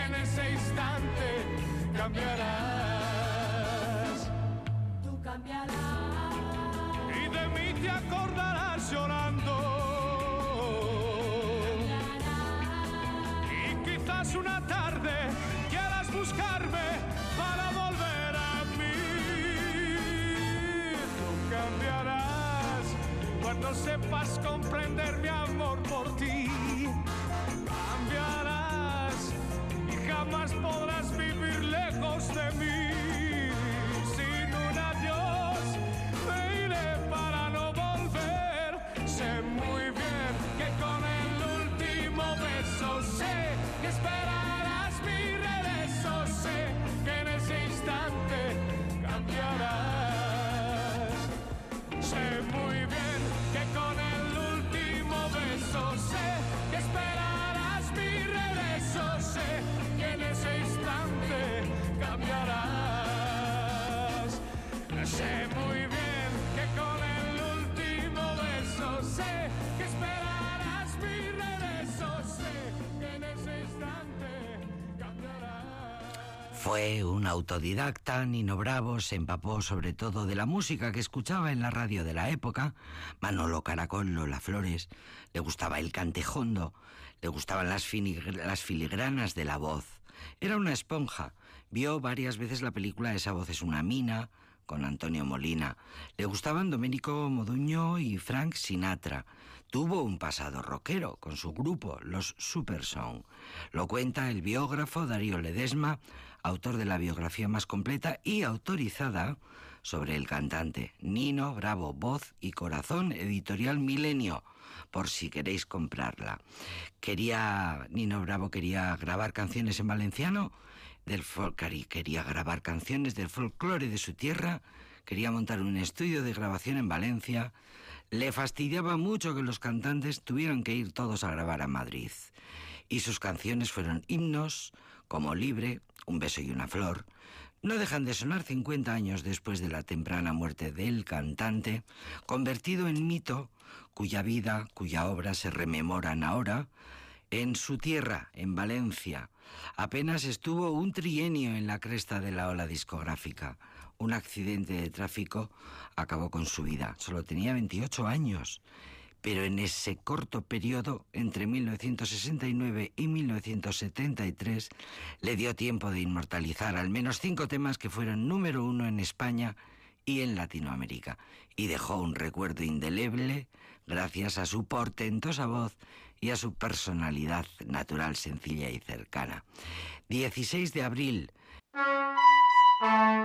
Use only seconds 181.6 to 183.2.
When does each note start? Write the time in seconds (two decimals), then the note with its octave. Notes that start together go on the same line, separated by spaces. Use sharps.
181.76 C#4
182.17 B5
182.48 B5
182.82 A3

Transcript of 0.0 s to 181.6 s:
en ese instante cambiarás. Te acordarás llorando. Y quizás una tarde quieras buscarme para volver a mí. Tú cambiarás cuando sepas comprender mi amor por ti. Fue un autodidacta, Nino Bravo se empapó sobre todo de la música que escuchaba en la radio de la época, Manolo Caracol, Lola Flores, le gustaba el cantejondo, le gustaban las, filigranas de la voz. Era una esponja. Vio varias veces la película Esa voz es una mina, con Antonio Molina. Le gustaban Domenico Moduño y Frank Sinatra. Tuvo un pasado rockero con su grupo, los Super Song. Lo cuenta el biógrafo Darío Ledesma, autor de la biografía más completa y autorizada sobre el cantante. Nino Bravo, voz y corazón, editorial Milenio, por si queréis comprarla. Quería, Nino Bravo quería grabar canciones en valenciano del folk, quería grabar canciones del folclore de su tierra, quería montar un estudio de grabación en Valencia. Le fastidiaba mucho que los cantantes tuvieran que ir todos a grabar a Madrid. Y sus canciones fueron himnos como Libre, Un beso y una flor. No dejan de sonar 50 años después de la temprana muerte del cantante, convertido en mito cuya vida, cuya obra se rememoran ahora, en su tierra, en Valencia. Apenas estuvo un trienio en la cresta de la ola discográfica. Un accidente de tráfico acabó con su vida. Solo tenía 28 años. Pero en ese corto periodo, entre 1969 y 1973, le dio tiempo de inmortalizar al menos cinco temas que fueron número uno en España y en Latinoamérica, y dejó un recuerdo indeleble gracias a su portentosa voz y a su personalidad natural, sencilla y cercana. 16 de abril,